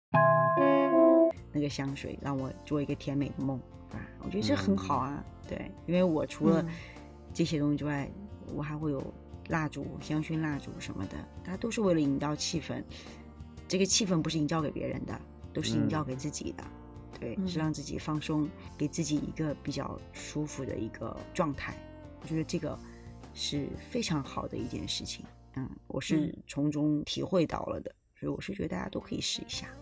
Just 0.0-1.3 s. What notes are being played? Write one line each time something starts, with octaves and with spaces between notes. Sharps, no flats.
B2 D#3 E5 G#5 C6 G#6
C#4 F4
C4 E4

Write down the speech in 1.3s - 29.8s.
那个香水，让我做一个甜美的梦？我觉得这很好啊，对，因为我除了嗯这些东西之外，我还会有蜡烛、香薰蜡烛什么的，它都是为了营造气氛。这个气氛不是营造给别人的，都是营造给自己的。对，嗯是让自己放松，给自己一个比较舒服的一个状态。我觉得这个是非常好的一件事情。嗯，我是嗯从中体会到了的，所以我是觉得大家都可以试一下。